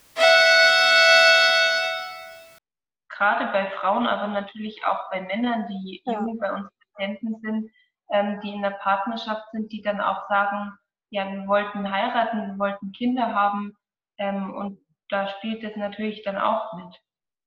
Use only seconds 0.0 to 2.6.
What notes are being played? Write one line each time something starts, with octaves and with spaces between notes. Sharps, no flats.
E5 F#5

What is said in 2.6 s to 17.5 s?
gerade bei Frauen, aber natürlich auch bei Männern, die ja. jung bei uns Patienten sind, ähm, die in der Partnerschaft sind, die dann auch sagen, ja, wir wollten heiraten, wir wollten Kinder haben ähm, und da spielt es natürlich dann auch mit.